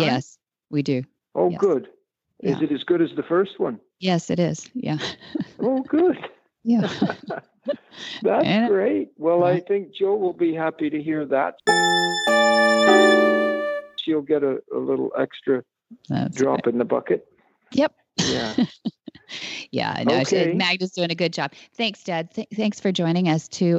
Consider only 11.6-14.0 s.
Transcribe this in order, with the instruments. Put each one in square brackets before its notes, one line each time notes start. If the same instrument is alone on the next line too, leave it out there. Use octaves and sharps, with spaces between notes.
[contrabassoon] F3 [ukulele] A4 G#5 [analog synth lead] A6
[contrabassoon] A2 [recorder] D5 [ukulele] G#5
[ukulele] D#4 F#4 G4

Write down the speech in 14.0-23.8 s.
She'll get a, a little extra drop in the bucket. Yep. Yeah. yeah. No, okay. Magda's doing a good job. Thanks, Dad. Th- thanks for joining us too.